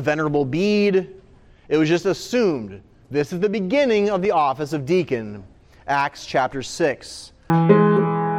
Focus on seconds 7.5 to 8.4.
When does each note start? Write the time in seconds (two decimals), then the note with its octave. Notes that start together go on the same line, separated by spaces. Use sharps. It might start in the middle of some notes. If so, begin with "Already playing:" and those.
Already playing: E3
7.69 G#3
7.97 G#3